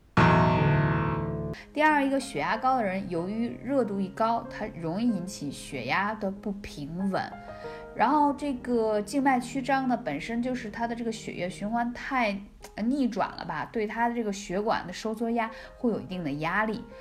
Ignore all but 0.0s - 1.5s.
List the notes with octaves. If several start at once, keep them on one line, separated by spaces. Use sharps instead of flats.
B1 E2 A2 E3
D2 D7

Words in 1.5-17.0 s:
第二，一个血压高的人，由于热度一高，它容易引起血压的不平稳。然后这个静脉曲张呢，本身就是它的这个血液循环太逆转了吧，对它的这个血管的收缩压会有一定的压力。